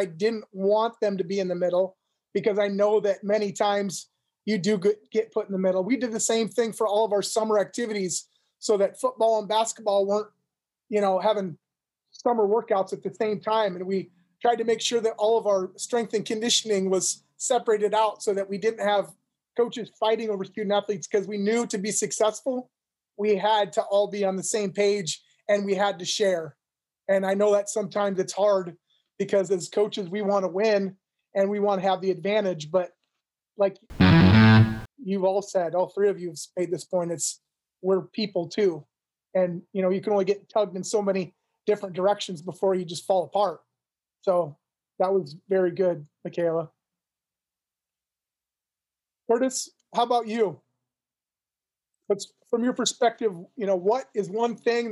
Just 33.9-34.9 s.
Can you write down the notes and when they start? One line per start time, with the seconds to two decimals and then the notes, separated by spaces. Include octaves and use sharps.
34.01 F#2
34.11 E3
34.21 F#2
34.31 A2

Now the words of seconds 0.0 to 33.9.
didn't want them to be in the middle because i know that many times you do get, put in the middle we did the same thing for all of our summer activities so that football and basketball weren't, you know, having summer workouts at the same time. And we tried to make sure that all of our strength and conditioning was separated out so that we didn't have coaches fighting over student athletes because we knew to be successful, we had to all be on the same page and we had to share. And I know that sometimes it's hard because as coaches, we want to win and we want to have the advantage. But like